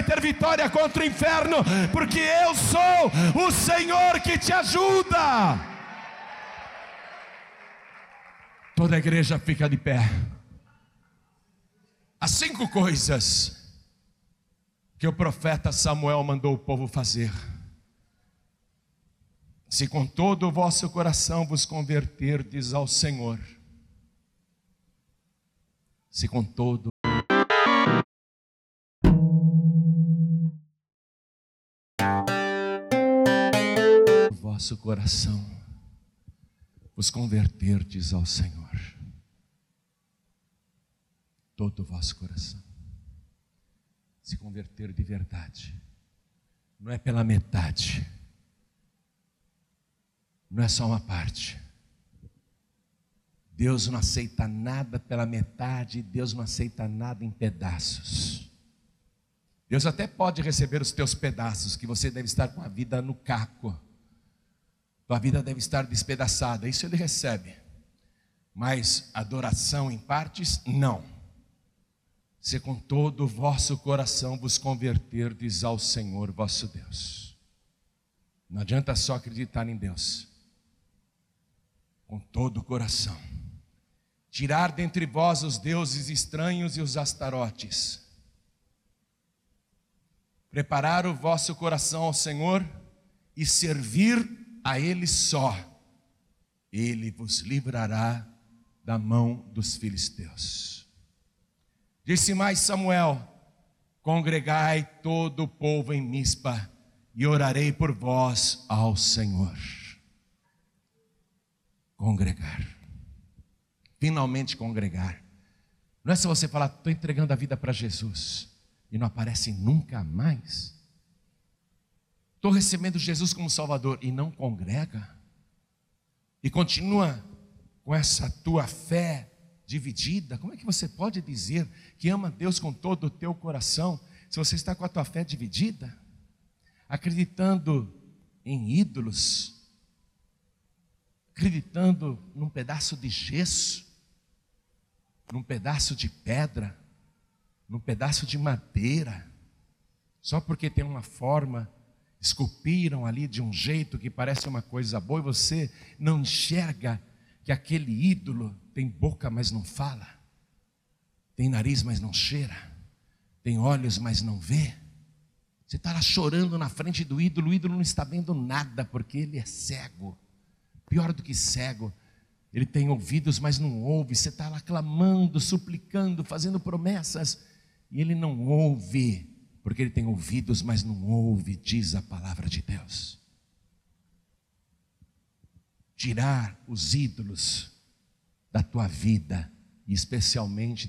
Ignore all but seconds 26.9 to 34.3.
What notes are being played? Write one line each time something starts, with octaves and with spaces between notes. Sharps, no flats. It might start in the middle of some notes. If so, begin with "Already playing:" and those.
D2 A#2 B5
G3 C4 D4 E4 G4
G#4 A4 D#5 F5 G5 B5
A#3 C#4 D5 B5 C#6
B2 D#3 E3 G3 A#3
D#3 E3
G2
G3
C4
G3
G#3
A3
G3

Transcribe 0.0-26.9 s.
ter vitória contra o inferno, porque eu sou o Senhor que te ajuda. Toda a igreja fica de pé. As cinco coisas que o profeta Samuel mandou o povo fazer. Se com todo o vosso coração vos converterdes ao Senhor, se com todo